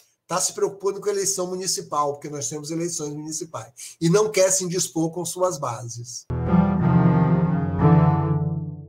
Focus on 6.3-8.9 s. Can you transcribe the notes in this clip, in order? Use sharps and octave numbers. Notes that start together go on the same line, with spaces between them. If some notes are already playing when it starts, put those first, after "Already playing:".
Already playing: E2 B2
F3 G3
E2 C3 D#3 F3
F#2 C#3
D3 E3